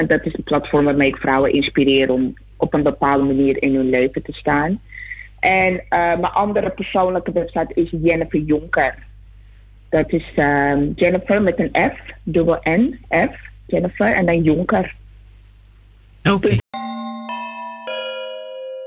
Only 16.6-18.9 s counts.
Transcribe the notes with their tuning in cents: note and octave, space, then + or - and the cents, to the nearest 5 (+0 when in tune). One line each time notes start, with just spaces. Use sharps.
A#3 -35 G5 +0
E5 +10 B5 -20
C5 +0 D#5 +0